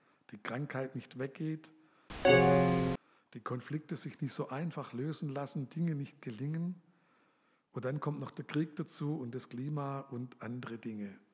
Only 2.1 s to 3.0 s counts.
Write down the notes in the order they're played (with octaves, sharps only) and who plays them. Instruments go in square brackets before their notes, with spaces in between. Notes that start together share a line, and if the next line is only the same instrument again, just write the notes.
[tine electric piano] C3 C4 [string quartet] F3 [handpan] F#4 G#4 [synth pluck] C#5 F#5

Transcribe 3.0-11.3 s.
die Konflikte sich nicht so einfach lösen lassen, Dinge nicht gelingen. Und dann kommt noch der Krieg dazu und das Klima und andere Dinge.